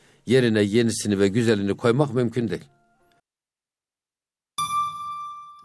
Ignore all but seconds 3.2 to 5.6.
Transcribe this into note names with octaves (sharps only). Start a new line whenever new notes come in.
D6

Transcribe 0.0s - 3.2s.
yerine yenisini ve güzelini koymak mümkün değil.